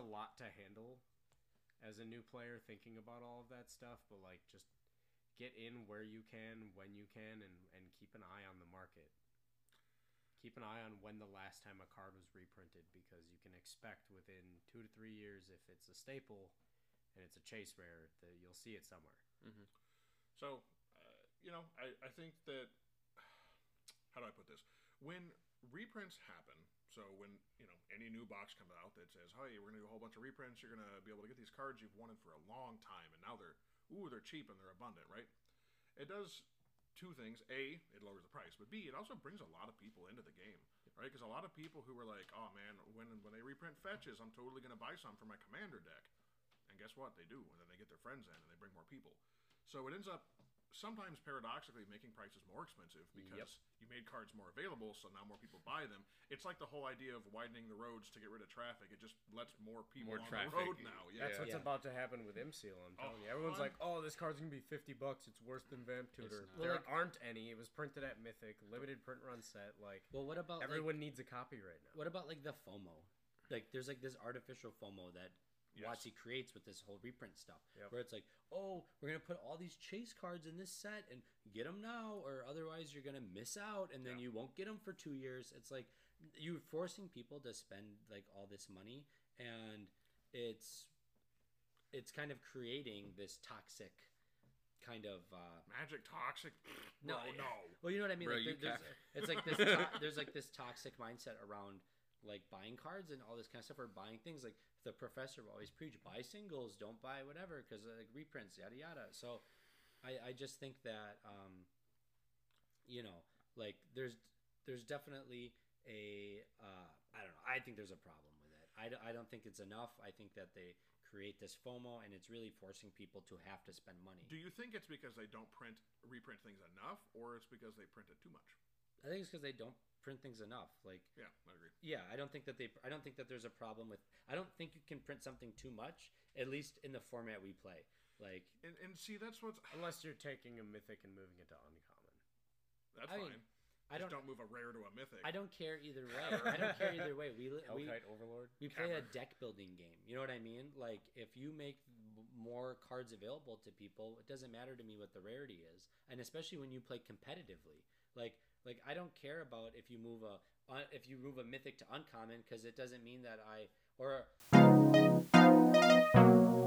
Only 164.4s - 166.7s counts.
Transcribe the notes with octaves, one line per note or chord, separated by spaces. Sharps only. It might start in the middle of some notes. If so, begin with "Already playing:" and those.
C#3 F3 G#3 B3 D#4 F5
D#5
F3 B3 D#4 F5
D#5
F5
D#5
B2 F#3 A#3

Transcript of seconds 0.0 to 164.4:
a lot to handle as a new player thinking about all of that stuff but like just get in where you can when you can and, and keep an eye on the market. Keep an eye on when the last time a card was reprinted because you can expect within two to three years if it's a staple and it's a chase rare that you'll see it somewhere So, uh, you know, I, I think that how do I put this? When reprints happen, so when you know any new box comes out that says, "Hey, we're gonna do a whole bunch of reprints. You're gonna be able to get these cards you've wanted for a long time, and now they're ooh, they're cheap and they're abundant, right?" It does two things: a, it lowers the price, but b, it also brings a lot of people into the game, right? Because a lot of people who are like, "Oh man, when when they reprint fetches, I'm totally gonna buy some for my commander deck," and guess what? They do, and then they get their friends in, and they bring more people. So it ends up sometimes paradoxically making prices more expensive because you made cards more available, so now more people buy them. It's like the whole idea of widening the roads to get rid of traffic. It just lets more people More on traffic. the road now. Yeah. that's what's Yeah. about to happen with mseal i'm telling you everyone's hun- like oh this card's gonna be 50 bucks it's worse than vamp tutor not. there like- aren't any it was printed at mythic limited print run set like well, what about like, everyone needs a copy right now What about like the FOMO? Like there's like this artificial FOMO that Yes. WotC creates with this whole reprint stuff, Yep. where it's like, oh, we're gonna put all these chase cards in this set and get them now, or otherwise you're gonna miss out, and then Yeah. you won't get them for two years. It's like you're forcing people to spend like all this money, and it's it's kind of creating this toxic kind of uh, Magic toxic. no, no. Well, you know what I mean. Bro, like, there- there's, it's like this. To- there's like this toxic mindset around like buying cards and all this kind of stuff, or buying things. Like the professor will always preach: buy singles, don't buy whatever, because like reprints, yada yada. So, I I just think that um, you know, like there's there's definitely a uh, I don't know. I think there's a problem with it. I, I don't think it's enough. I think that they create this FOMO and it's really forcing people to have to spend money. Do you think it's because they don't print reprint things enough, or it's because they print it too much? I think it's because they don't print things enough. Like Yeah, I agree. Yeah, I don't think that they. I don't think that there's a problem with. I don't think you can print something too much, at least in the format we play. Like, And, and see, that's what's unless you're taking a mythic and moving it to uncommon that's I mean, fine. I Just don't. don't move a rare to a mythic. I don't care either way. I don't care either way. We we Hellkite overlord we play a deck building game. You know what I mean? Like, if you make more cards available to people, it doesn't matter to me what the rarity is, and especially when you play competitively. Like, like I don't care about if you move a uh, if you move a mythic to uncommon because it doesn't mean that I or